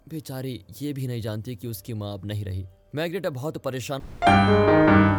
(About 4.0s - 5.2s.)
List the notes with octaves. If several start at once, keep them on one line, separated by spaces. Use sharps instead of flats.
F5
G2 G5
G#3
D#3
G2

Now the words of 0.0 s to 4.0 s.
बेचारी ये भी नहीं जानती कि उसकी माँ अब नहीं रही। मैग्रेट अब बहुत परेशान